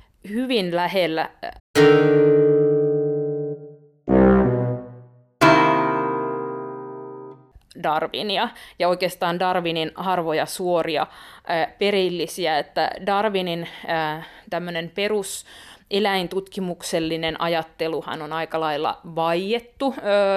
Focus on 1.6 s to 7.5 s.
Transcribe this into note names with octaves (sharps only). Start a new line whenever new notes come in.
D3 D#3 A#5
C2
B2
C3 D#3 A#3 E4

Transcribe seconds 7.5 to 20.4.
Darwinia ja oikeastaan Darwinin harvoja suoria perillisiä, että Darwinin tämmöinen perus eläintutkimuksellinen ajatteluhan on aika lailla vaiettu,